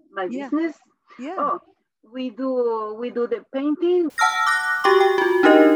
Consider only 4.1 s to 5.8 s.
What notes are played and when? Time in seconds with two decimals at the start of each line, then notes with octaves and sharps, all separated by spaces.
4.18 F#5 A5 E6 F6 A#6
4.47 D6 F#6 A#6
4.84 F#4 G4 G5 C#6 D6
5.00 G5
5.18 F4 F#4
5.43 D4 D#4 G4 A#4 D#5